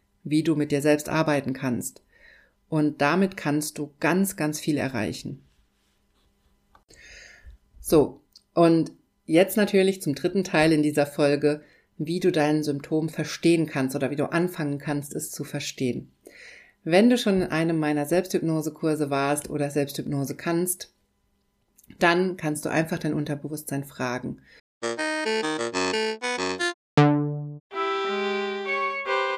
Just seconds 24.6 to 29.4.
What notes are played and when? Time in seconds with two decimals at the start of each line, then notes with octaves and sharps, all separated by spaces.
24.83 A#2
24.98 D#4
25.26 A3
25.43 D#3
25.58 A#2
25.73 F#2
25.93 A3
26.23 B3
26.38 F#2
26.59 F4
26.97 D3
27.74 E4 G4 E5
28.07 G#3
28.66 C#5 C#6
29.07 G4 B4 C5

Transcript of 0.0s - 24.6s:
wie du mit dir selbst arbeiten kannst. Und damit kannst du ganz, ganz viel erreichen. So, und jetzt natürlich zum dritten Teil in dieser Folge, wie du dein Symptom verstehen kannst oder wie du anfangen kannst, es zu verstehen. Wenn du schon in einem meiner Selbsthypnosekurse warst oder Selbsthypnose kannst, dann kannst du einfach dein Unterbewusstsein fragen.